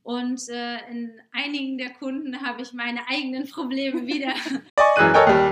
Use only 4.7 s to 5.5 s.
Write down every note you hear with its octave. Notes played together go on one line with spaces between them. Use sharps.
D5 D#5 G#5 C#6
F#2 E3 G#3 F#6 D#7
A4 A#4 C#5 D#5 G5 G#5
D#2 G3